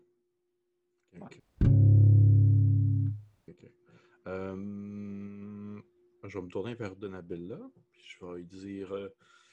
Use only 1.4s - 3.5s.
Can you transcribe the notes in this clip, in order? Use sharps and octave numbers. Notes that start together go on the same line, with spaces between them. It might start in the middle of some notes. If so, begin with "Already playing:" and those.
G#2 C#3